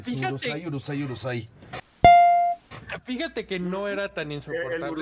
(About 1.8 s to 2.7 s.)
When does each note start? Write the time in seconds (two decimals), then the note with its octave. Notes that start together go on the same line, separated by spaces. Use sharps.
2.05 F5